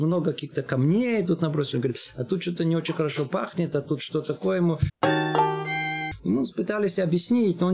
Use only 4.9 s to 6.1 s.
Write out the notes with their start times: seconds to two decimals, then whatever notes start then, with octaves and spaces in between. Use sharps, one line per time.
5.03 D#3 F#4 G4 C#5 A5 A6
5.35 G4 A#4 A5
5.65 G5 C7